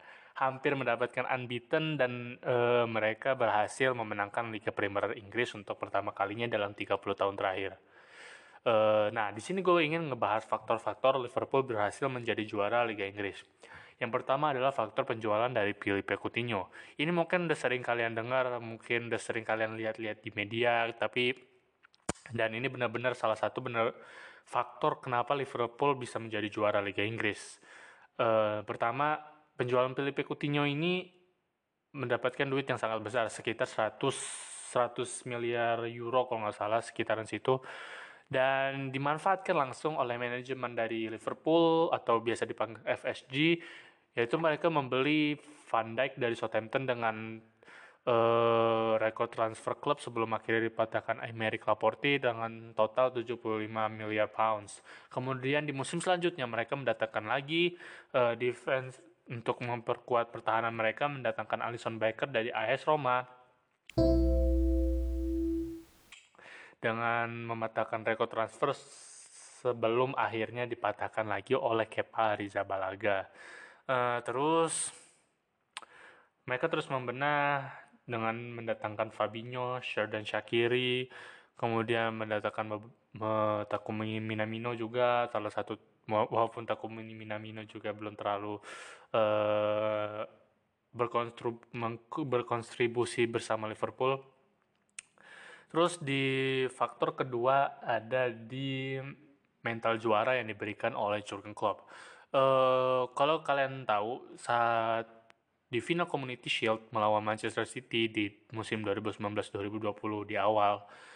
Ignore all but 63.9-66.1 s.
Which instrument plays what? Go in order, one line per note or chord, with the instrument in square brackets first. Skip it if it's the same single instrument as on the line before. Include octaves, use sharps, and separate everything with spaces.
[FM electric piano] B1 E4 C5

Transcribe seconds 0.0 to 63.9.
hampir mendapatkan unbeaten dan uh, mereka berhasil memenangkan Liga Premier Inggris untuk pertama kalinya dalam 30 tahun terakhir. Uh, nah, di sini gue ingin ngebahas faktor-faktor Liverpool berhasil menjadi juara Liga Inggris. Yang pertama adalah faktor penjualan dari Filipe Coutinho. Ini mungkin udah sering kalian dengar, mungkin udah sering kalian lihat-lihat di media, tapi dan ini benar-benar salah satu benar faktor kenapa Liverpool bisa menjadi juara Liga Inggris. Uh, pertama, penjualan Filipe Coutinho ini mendapatkan duit yang sangat besar, sekitar 100 100 miliar euro kalau nggak salah sekitaran situ dan dimanfaatkan langsung oleh manajemen dari Liverpool atau biasa dipanggil FSG yaitu mereka membeli Van Dijk dari Southampton dengan uh, rekor transfer klub sebelum akhirnya dipatahkan Aymeric Laporte dengan total 75 miliar pounds. Kemudian di musim selanjutnya mereka mendatangkan lagi uh, defense untuk memperkuat pertahanan mereka mendatangkan Alisson Becker dari AS Roma